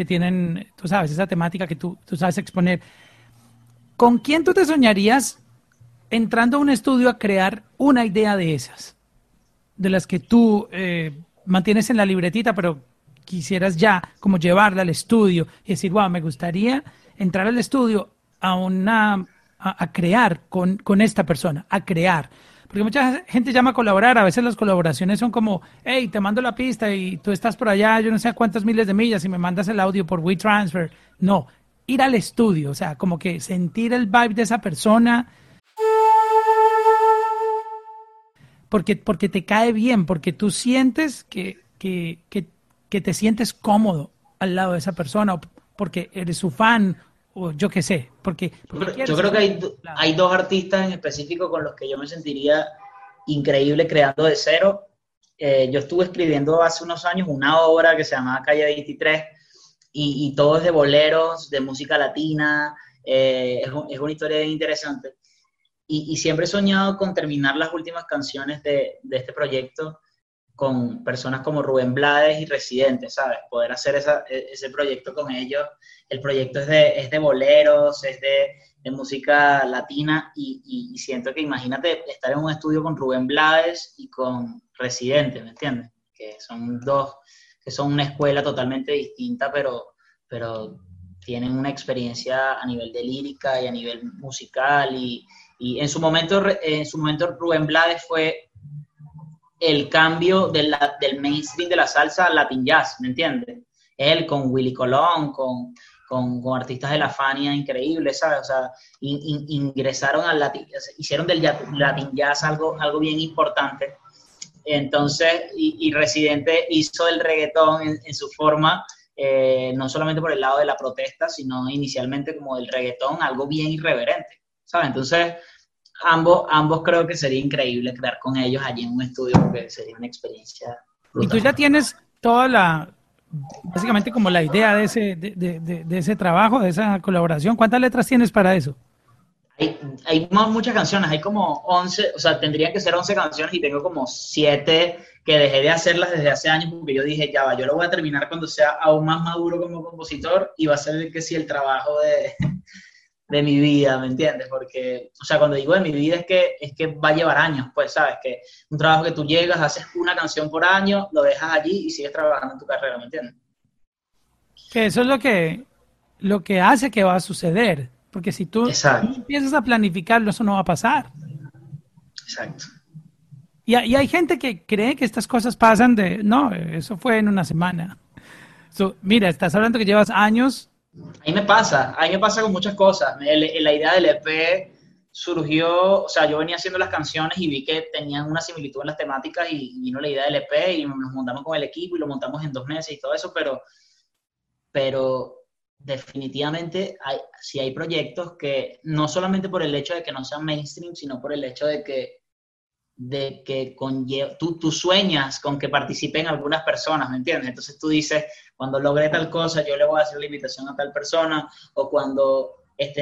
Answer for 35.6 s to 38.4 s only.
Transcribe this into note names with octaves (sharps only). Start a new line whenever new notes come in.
A4 A5